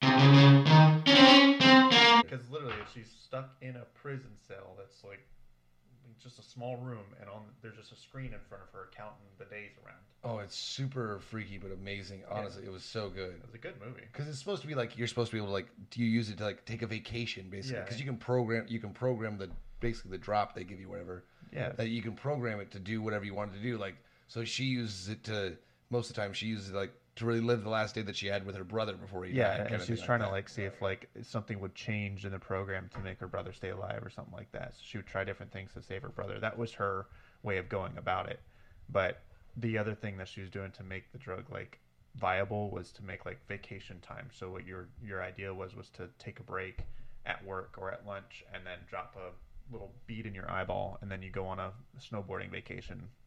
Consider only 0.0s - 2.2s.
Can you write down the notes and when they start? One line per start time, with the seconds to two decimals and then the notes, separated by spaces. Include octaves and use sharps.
0.03 C3
0.19 C#3
0.34 C#3
0.67 D#3
1.07 C#4
1.15 C4
1.25 C#4
1.61 C4
1.92 A#3